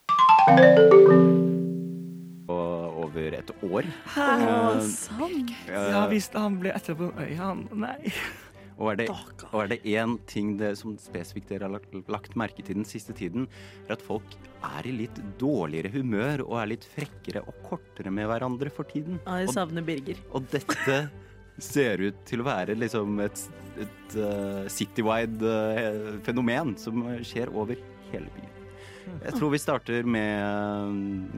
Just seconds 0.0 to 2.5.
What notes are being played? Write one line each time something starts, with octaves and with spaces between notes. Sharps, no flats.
D6
C6
A5
G5
D3 F3 C4 F5
C5
D5
A4
G4
D3 F3 C4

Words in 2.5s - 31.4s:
over et år. Hæ, Eh, sant. Uh, Ja visst, han ble etterpå øya, han Nei. Og er det, og er det én ting det, som spesifikt dere har lagt, lagt merke til den siste tiden, er at folk er i litt dårligere humør og er litt frekkere og kortere med hverandre for tiden. Ja, jeg savner Birger. Og dette ser ut til å være liksom et, et uh, citywide uh, fenomen som skjer over hele byen. Jeg tror vi starter med eh,